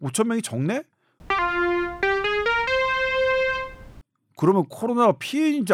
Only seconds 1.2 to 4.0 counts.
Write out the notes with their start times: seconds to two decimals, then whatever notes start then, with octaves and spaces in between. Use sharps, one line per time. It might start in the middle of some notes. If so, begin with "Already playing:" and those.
1.30 G4
1.39 F4
2.03 G4
2.24 G#4
2.46 A#4
2.67 C5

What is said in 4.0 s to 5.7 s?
그러면 코로나 피해인지